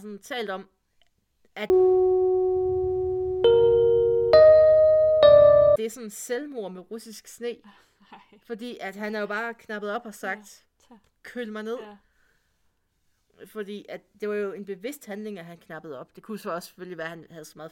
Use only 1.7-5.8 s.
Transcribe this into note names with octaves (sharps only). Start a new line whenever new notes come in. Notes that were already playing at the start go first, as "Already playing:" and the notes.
Already playing: F#4
A#4
D#5
D5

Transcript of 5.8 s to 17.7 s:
det er sådan selvmord med russisk sne. Nej. Fordi at han er jo bare knappet op og sagt, Så, køl mig ned. ja. Fordi at det var jo en bevidst handling, at han knappede op. Det kunne så også selvfølgelig være, at han havde så meget